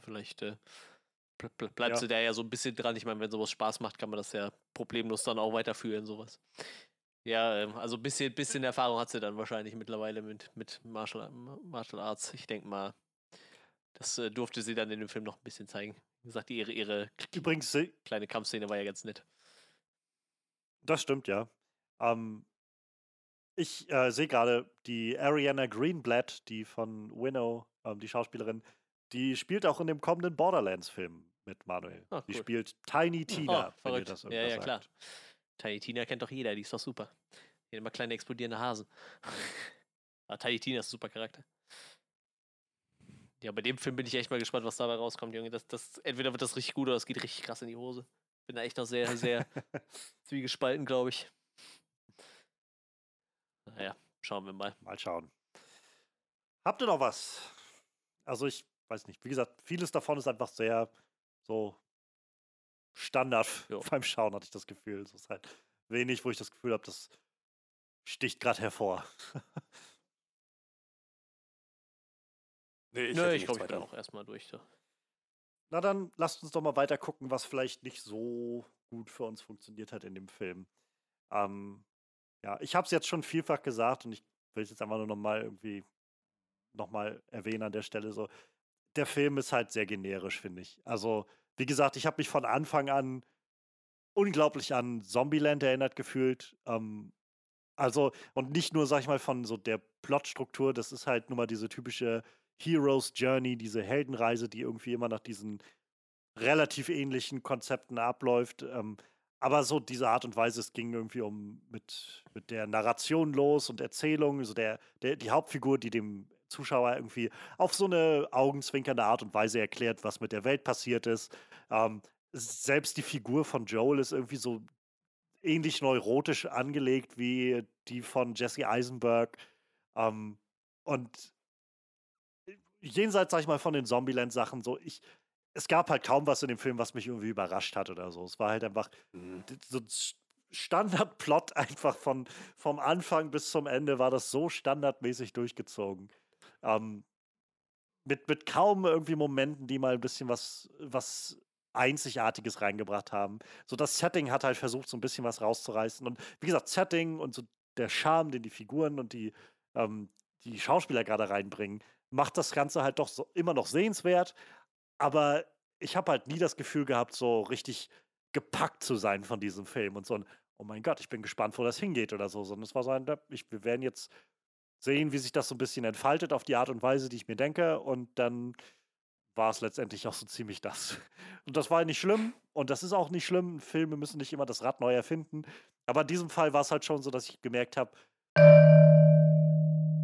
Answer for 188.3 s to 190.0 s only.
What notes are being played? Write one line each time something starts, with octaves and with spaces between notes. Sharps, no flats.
D#3 D5